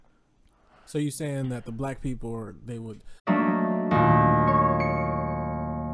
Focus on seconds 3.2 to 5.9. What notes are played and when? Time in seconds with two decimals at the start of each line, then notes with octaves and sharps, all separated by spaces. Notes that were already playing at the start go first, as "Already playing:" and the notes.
3.27 F#3 A3 A#3 D4 D#4 E5
3.91 D#2 A#2
4.47 C#5
4.80 C#7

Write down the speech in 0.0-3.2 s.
So you saying that the black people are they would